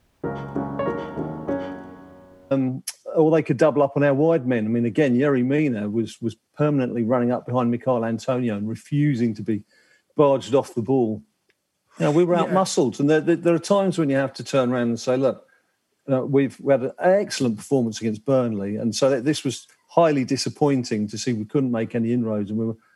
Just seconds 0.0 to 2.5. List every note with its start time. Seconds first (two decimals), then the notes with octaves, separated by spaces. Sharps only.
0.24 C#2 C#3 F#3 A#4
0.55 C#2 C#3 F#3
0.79 C#5
0.85 D#2 D#3 F#3 A#4
1.16 D#2 D#3 F#3
1.47 F#2 F#3 C#4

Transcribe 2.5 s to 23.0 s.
Um, or they could double up on our wide men. I mean, again, Yerry Mina was was permanently running up behind Michail Antonio and refusing to be barged off the ball. You know, we were out muscled, yeah. and there, there, there, are times when you have to turn around and say, "Look, you know, we've we had an excellent performance against Burnley, and so this was highly disappointing to see we couldn't make any inroads, and we were